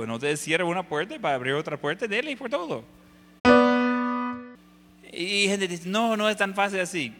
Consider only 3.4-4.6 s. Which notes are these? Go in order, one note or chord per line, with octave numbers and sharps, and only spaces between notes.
B3 D5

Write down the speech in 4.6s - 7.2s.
Y gente dice, no, no es tan fácil así.